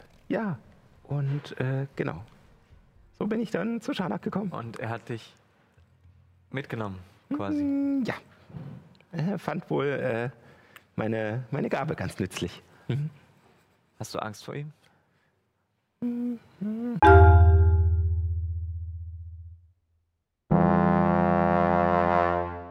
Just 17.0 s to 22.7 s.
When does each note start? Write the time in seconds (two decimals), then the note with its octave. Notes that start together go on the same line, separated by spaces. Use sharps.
17.03 E2 G2 G4 F5 F6
20.51 F2 E3 G3